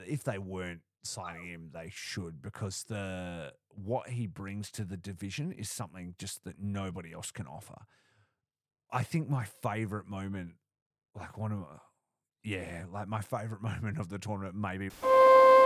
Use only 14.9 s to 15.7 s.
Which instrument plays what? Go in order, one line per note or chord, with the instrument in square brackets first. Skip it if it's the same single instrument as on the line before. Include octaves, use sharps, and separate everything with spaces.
[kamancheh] C5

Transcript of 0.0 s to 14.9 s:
if they weren't signing him, they should because the what he brings to the division is something just that nobody else can offer. I think my favorite moment, like one of my yeah, like my favorite moment of the tournament, maybe